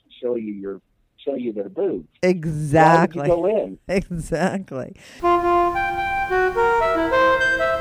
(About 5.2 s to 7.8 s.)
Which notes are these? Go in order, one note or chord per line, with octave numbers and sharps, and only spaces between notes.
F4
F4
G5
G5
F#4
A#4
E5
E4
C5
G6
E5